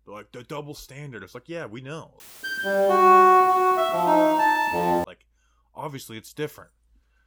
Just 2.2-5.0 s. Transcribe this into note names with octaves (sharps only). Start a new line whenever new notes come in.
G6
G3
F#4
F#4
E5
F3
D#4
A5
F2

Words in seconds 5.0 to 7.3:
Like obviously it's different.